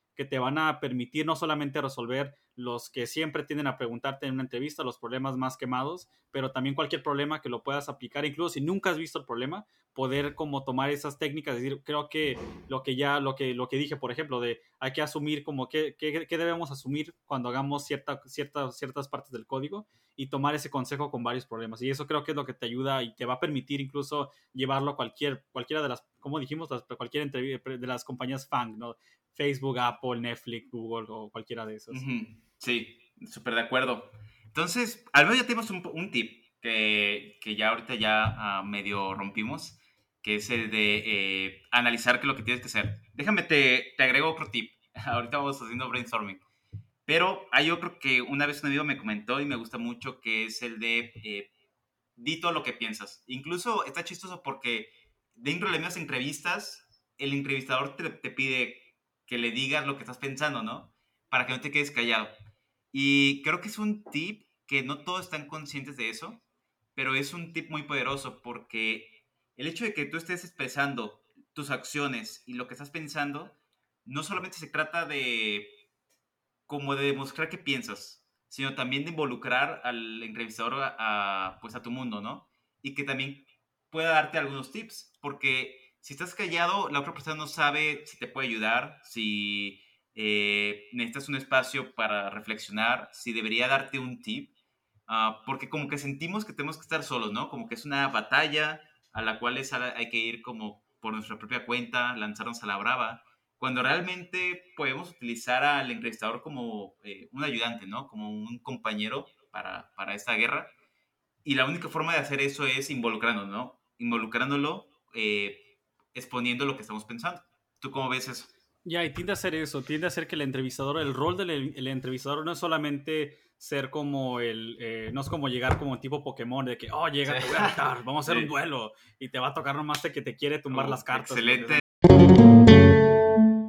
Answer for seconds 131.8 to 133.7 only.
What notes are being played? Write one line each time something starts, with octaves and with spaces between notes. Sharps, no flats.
F3
F#2 C#3 F#3
F3
F#3
A2 A#3
F#2 C#3 A3